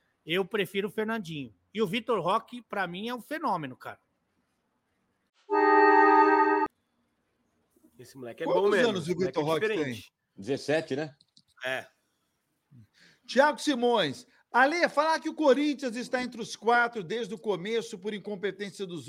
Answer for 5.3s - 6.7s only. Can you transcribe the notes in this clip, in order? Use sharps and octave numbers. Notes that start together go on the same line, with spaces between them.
D#4 G4 G#4 A5